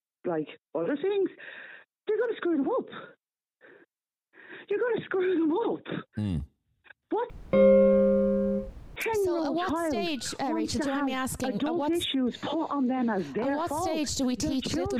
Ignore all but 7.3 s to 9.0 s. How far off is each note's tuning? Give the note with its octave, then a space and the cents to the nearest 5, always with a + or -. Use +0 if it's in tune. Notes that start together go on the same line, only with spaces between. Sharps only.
G3 +35 C5 +40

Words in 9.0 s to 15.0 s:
ten so at what stage, uh, Rachel? Do you mind me asking? Adult what issues put on them as their At what fault. stage do we teach little